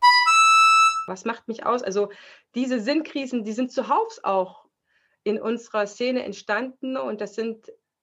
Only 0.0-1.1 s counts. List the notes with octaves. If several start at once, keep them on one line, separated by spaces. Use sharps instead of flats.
B5
E6